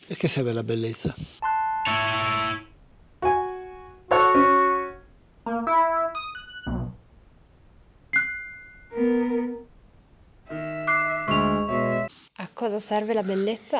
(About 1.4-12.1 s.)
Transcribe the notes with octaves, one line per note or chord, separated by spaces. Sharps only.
A5 C6 F#6
E4 C#5
F#4 G#5
F#4 A4 C#5 F#5
C#4
A#3
E4
D#6
F#6
B1
F#6 C7
B3 A#4
D#3 E5
D6 F#6 C7
D2 G#3 C#6 F7
B2 G#3 C#5 E5